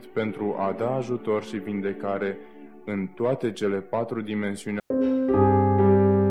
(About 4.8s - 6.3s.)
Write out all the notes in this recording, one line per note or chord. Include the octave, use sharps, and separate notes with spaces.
C4
G4
G2 G#4
G3 G4